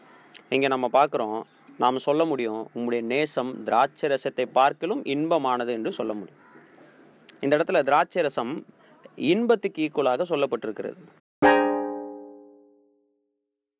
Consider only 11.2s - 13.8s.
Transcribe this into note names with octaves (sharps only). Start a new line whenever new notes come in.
D4 G#4 C5 G5 G#5 A#5